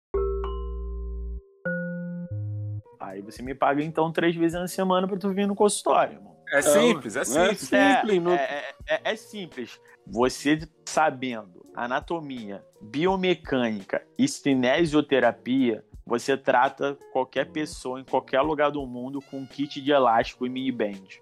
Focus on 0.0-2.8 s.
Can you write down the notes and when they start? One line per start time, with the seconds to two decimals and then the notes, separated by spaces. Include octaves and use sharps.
0.14 A#1 G4 A#4
0.44 C6
1.65 F3 C5
2.31 G#2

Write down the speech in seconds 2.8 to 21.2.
Aí você me paga então três vezes na semana pra tu vir no consultório, irmão. É simples, é É simples. simples, não- É, é- é simples. Você sabendo anatomia, biomecânica e cinesioterapia, você trata qualquer pessoa em qualquer lugar do mundo com um kit de elástico e mini band,